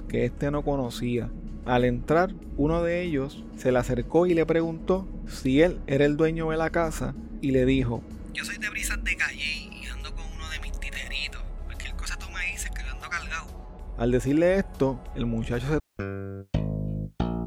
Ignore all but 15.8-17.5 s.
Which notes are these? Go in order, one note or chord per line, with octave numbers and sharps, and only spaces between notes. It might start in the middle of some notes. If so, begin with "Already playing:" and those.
G2
G#1
A#1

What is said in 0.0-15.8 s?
que éste no conocía. Al entrar, uno de ellos se le acercó y le preguntó si él era el dueño de la casa y le dijo, Yo soy de Brisas de Calle y ando con uno de mis titeritos. Cualquier cosa tú me dices que lo ando cargado. Al decirle esto, el muchacho se